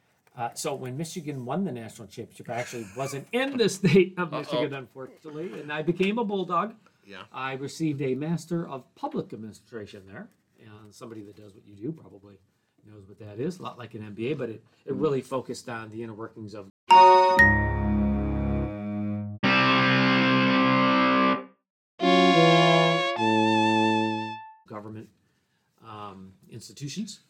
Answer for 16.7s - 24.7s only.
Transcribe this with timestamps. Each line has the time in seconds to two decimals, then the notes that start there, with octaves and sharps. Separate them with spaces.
16.91 F#4 C#5 A#5 D#6
17.39 C#2 G#2 A#6
19.44 G3 C4
22.02 F#3 C#4 F4 C#5
22.35 E3
23.19 A2 A5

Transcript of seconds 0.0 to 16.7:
Uh, so when Michigan won the national championship, I actually wasn't in the state of Michigan, unfortunately, and I became a Bulldog. Yeah. I received a Master of Public Administration there, and somebody that does what you do probably knows what that is. A lot like an MBA, but it, it really focused on the inner workings of